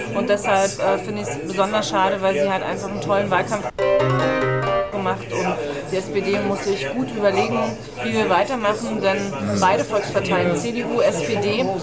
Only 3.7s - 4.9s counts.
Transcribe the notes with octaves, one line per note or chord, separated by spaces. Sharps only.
G3 C4
C3 D#4
F#4
D#3 A3 C4 D#4
C3
G3 A#3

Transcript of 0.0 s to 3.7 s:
Und deshalb äh, finde ich es besonders schade, weil sie hat einfach einen tollen Wahlkampf